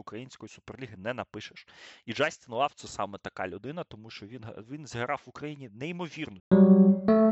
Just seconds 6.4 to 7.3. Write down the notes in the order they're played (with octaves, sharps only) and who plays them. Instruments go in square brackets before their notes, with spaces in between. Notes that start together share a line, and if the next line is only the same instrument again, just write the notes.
[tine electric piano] F#3 G3
A3